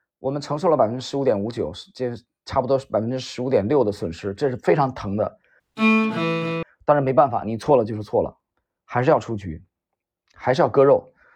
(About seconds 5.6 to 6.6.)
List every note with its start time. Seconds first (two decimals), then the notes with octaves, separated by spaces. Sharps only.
5.78 A3
6.13 E3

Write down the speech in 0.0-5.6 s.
我们承受了百分之十五点五九，这差不多百分之十五点六的损失，这是非常疼的。